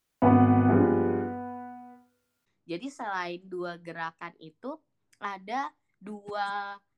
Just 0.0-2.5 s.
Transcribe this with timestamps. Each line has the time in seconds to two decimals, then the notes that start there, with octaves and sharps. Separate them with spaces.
0.22 G#1 B3 B4
0.69 G2 F3 G#3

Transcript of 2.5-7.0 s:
Jadi selain dua gerakan itu ada dua